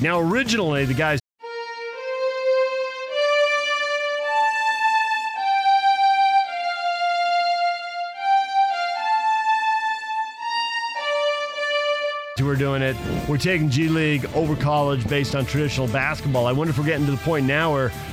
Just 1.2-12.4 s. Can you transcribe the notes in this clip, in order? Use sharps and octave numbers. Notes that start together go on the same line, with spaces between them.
A#4
C5
D5
A5
G5
F5
G5
F5
A5
A#5
D5
D5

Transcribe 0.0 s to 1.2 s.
Now, originally, the guys